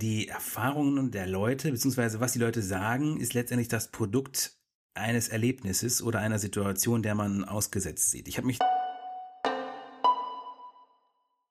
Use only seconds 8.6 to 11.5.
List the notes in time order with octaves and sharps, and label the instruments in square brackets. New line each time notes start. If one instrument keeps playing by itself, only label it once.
[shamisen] F#5
D3 C4
B5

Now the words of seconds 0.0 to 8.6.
die Erfahrungen der Leute, beziehungsweise was die Leute sagen, ist letztendlich das Produkt eines Erlebnisses oder einer Situation, der man ausgesetzt sieht. Ich habe mich